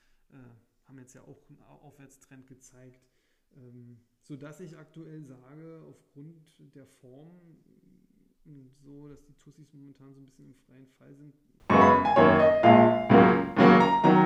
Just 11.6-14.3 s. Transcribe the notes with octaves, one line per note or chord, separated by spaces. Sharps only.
F#2 C#3 G#3 B3 C#6
B5
G#5
F#2 D#3 A#3 C#5
D#5
A#1 A#2 G#3 F5
C#2 C#3 F#3 A#3
D#2 C#3 F#3 A#3
A#5
D#3 F#3 A#5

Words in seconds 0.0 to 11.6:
äh, haben jetzt ja auch einen Aufwärtstrend gezeigt, ähm, sodass ich aktuell sage, aufgrund der Form so, dass die Tussis momentan so ein bisschen im freien Fall sind,